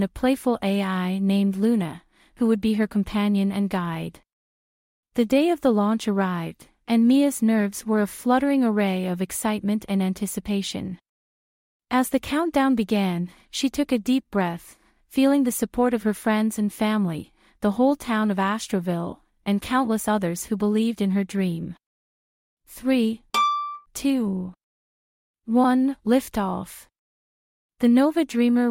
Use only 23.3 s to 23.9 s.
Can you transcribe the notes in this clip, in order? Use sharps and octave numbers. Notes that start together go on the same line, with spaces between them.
D6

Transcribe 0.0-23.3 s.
a playful AI named Luna, who would be her companion and guide. The day of the launch arrived, and Mia's nerves were a fluttering array of excitement and anticipation. As the countdown began, she took a deep breath, feeling the support of her friends and family, the whole town of Astroville, and countless others who believed in her dream. 3,